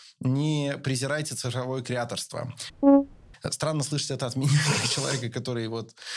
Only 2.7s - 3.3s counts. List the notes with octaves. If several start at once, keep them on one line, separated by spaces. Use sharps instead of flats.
C#4